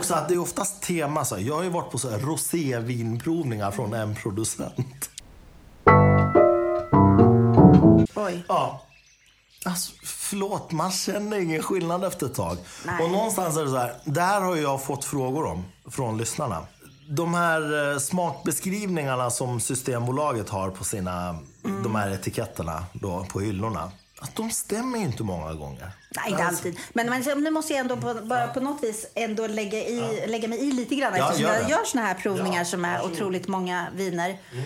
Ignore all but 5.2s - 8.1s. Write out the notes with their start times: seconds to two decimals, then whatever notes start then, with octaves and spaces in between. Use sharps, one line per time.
5.87 G1 B4 A5 C#6 E6 B6
6.35 F4 D5 D#5
6.92 C2 G2 B5
7.18 A#2 F#4
7.57 C2 F2 D3 F#3
7.82 E2 A2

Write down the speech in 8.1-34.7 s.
Oj. Ja. Alltså, förlåt, man känner ingen skillnad efter ett tag. Nej. Och någonstans är det så här, där har jag fått frågor om från lyssnarna. De här eh, smakbeskrivningarna som Systembolaget har på sina, Mm. de här etiketterna då, på hyllorna. Att de stämmer ju inte många gånger. Nej, inte alltid. Men man, nu måste jag ändå på, bara på något vis ändå lägga, i, lägga mig i lite grann. Ja, eftersom gör jag gör såna här provningar Ja, som är otroligt många viner.